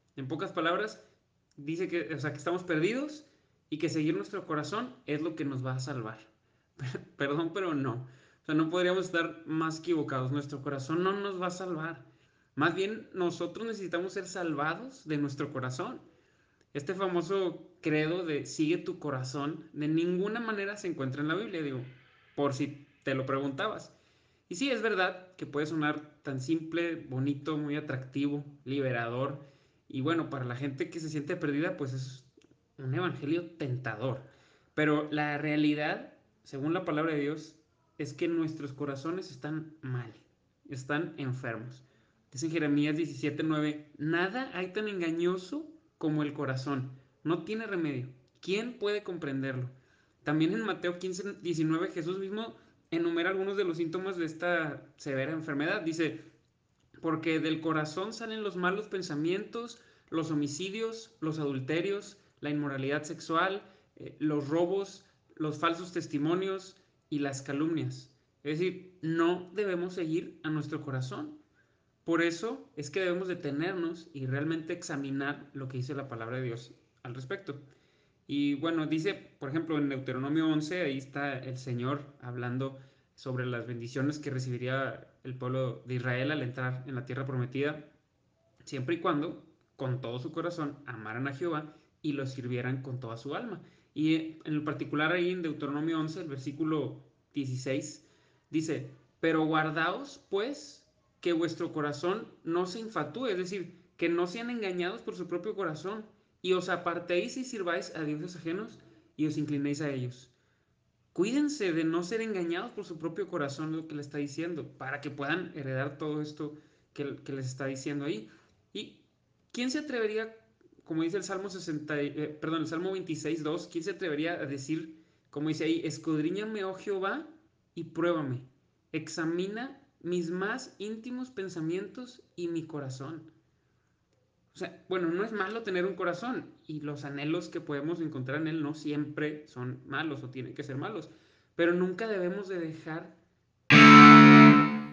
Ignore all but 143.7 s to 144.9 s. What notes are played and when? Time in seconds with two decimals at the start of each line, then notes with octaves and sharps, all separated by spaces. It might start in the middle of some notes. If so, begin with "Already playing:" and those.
143.72 D3 A3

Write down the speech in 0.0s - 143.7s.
En pocas palabras, dice que, o sea, que estamos perdidos y que seguir nuestro corazón es lo que nos va a salvar. Perdón, pero no. O sea, no podríamos estar más equivocados. Nuestro corazón no nos va a salvar. Más bien, nosotros necesitamos ser salvados de nuestro corazón. Este famoso credo de sigue tu corazón, de ninguna manera se encuentra en la Biblia, digo, por si te lo preguntabas. Y sí, es verdad que puede sonar tan simple, bonito, muy atractivo, liberador, y bueno, para la gente que se siente perdida, pues es un evangelio tentador. Pero la realidad, según la palabra de Dios, es que nuestros corazones están mal, están enfermos. Dice Jeremías 17:9, nada hay tan engañoso como el corazón, no tiene remedio. ¿Quién puede comprenderlo? También en Mateo 15:19 Jesús mismo enumera algunos de los síntomas de esta severa enfermedad. Dice, porque del corazón salen los malos pensamientos, los homicidios, los adulterios, la inmoralidad sexual, eh, los robos, los falsos testimonios y las calumnias. Es decir, no debemos seguir a nuestro corazón. Por eso es que debemos detenernos y realmente examinar lo que dice la palabra de Dios al respecto. Y bueno, dice, por ejemplo, en Deuteronomio 11, ahí está el Señor hablando sobre las bendiciones que recibiría el pueblo de Israel al entrar en la tierra prometida, siempre y cuando, con todo su corazón, amaran a Jehová y lo sirvieran con toda su alma. Y en particular ahí en Deuteronomio 11, el versículo 16, dice, pero guardaos pues que vuestro corazón no se infatúe, es decir, que no sean engañados por su propio corazón, y os apartéis y sirváis a dioses ajenos y os inclinéis a ellos. Cuídense de no ser engañados por su propio corazón, lo que le está diciendo, para que puedan heredar todo esto que, les está diciendo ahí. ¿Y quién se atrevería, como dice el Salmo 60, eh, perdón, el Salmo 26, 2, quién se atrevería a decir, como dice ahí, escudriñame, oh Jehová, y pruébame, examina mis más íntimos pensamientos y mi corazón. O sea, bueno, no es malo tener un corazón y los anhelos que podemos encontrar en él no siempre son malos o tienen que ser malos, pero nunca debemos de dejar,